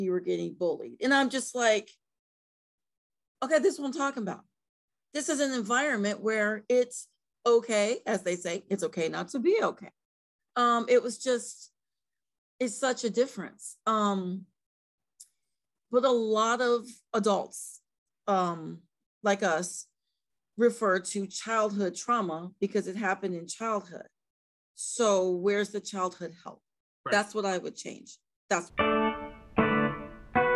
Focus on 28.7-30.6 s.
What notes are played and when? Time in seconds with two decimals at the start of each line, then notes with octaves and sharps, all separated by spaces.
28.79 A3 D4 A4 D5
29.58 D3 A3 E4 B4 D5
30.36 B3 F#4 B4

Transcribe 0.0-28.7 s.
you were getting bullied. And I'm just like, okay, this is what I'm talking about. This is an environment where it's okay, as they say, it's okay not to be okay. Um, it was just, it's such a difference. Um, but a lot of adults um, like us refer to childhood trauma because it happened in childhood. So where's the childhood help? Right. That's what I would change. That's